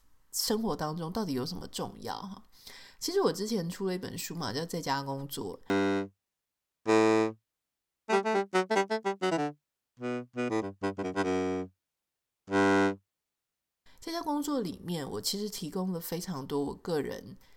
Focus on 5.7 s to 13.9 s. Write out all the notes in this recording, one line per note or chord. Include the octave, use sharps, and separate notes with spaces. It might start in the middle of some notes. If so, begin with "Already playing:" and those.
Already playing: G2
A2
A3
G3
A3
G3
F#3
A3
G3
A3
G3
F#3
E3
D3
B2
B2
A2
G2
G2
G2
F#2
G2
F#2
G2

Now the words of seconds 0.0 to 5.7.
生活当中到底有什么重要？哈，其实我之前出了一本书嘛，叫《在家工作》。